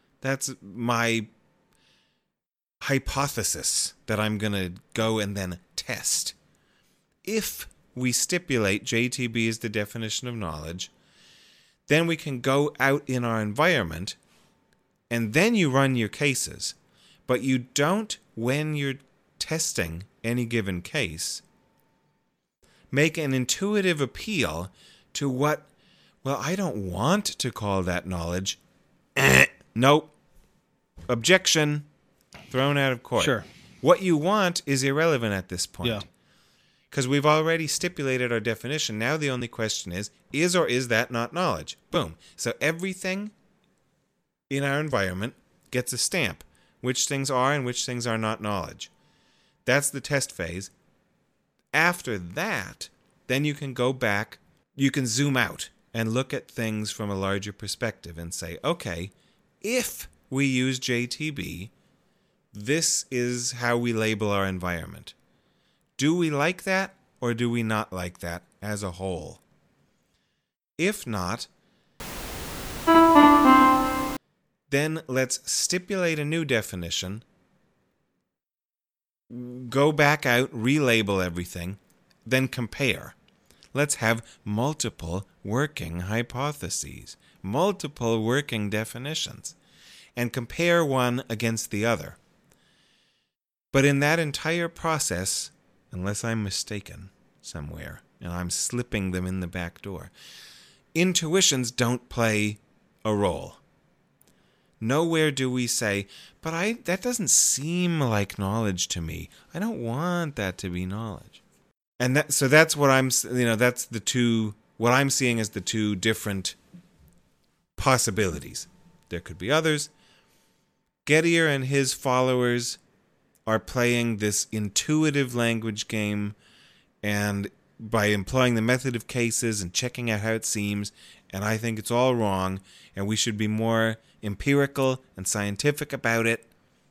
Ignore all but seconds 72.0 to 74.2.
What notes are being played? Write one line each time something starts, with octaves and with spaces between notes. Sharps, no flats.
E4
D4
C4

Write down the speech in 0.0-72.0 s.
That's my hypothesis that I'm going to go and then test. If we stipulate JTB is the definition of knowledge, then we can go out in our environment and then you run your cases. But you don't, when you're testing any given case, make an intuitive appeal to what, well, I don't want to call that knowledge. nope. Objection. Thrown out of court. Sure. What you want is irrelevant at this point. Yeah. Because we've already stipulated our definition. Now the only question is is or is that not knowledge? Boom. So everything in our environment gets a stamp. Which things are and which things are not knowledge. That's the test phase. After that, then you can go back, you can zoom out and look at things from a larger perspective and say, okay, if we use JTB, this is how we label our environment. Do we like that or do we not like that as a whole? If not,